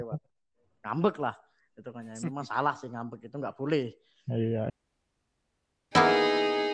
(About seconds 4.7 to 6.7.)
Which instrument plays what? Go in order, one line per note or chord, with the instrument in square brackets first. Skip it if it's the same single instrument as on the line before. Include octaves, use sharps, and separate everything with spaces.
[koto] A#3 B3 E4 [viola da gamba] D#4 G#4